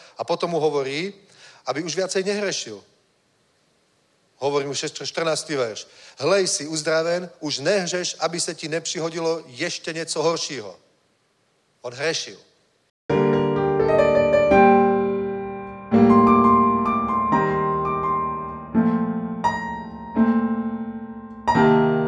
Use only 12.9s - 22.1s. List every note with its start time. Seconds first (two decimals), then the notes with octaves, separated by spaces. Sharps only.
13.10 D3 G3 A#3 A#4
13.33 A#4
13.56 G4
13.80 A4
13.88 D#5
13.98 D5
14.15 D5
14.33 D5
14.51 A#2 G3 C4 G5
15.91 A2 G3 A#3
16.10 C6
16.27 D6
16.44 C6
16.86 D6
17.08 C6
17.32 D#3 G3 C4 A#5
17.50 C6
17.85 D6
18.03 C6
18.73 A#2 F3 A3 C4
19.44 A#5
20.15 A#2 A3 C4
21.48 A#5
21.55 C3 D#3 A#3 A5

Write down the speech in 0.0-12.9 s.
A potom mu hovorí, aby už viacej nehrešil. Hovorí mu 14. verš. Hlej si uzdraven, už nehřeš, aby se ti nepřihodilo ještě něco horšího. On hrešil.